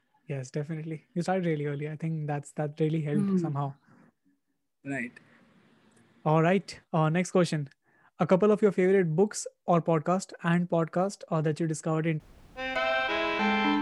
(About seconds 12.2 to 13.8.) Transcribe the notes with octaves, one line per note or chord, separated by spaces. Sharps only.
C4
C5 E5 G5 E6
G#3 E4
G#3 A4 G5 C6
D4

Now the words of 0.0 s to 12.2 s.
Yes, definitely. You started really early. I think that's that really helped Hmm. somehow. right All right. Uh, next question. A couple of your favorite books or podcast and podcast uh, that you discovered in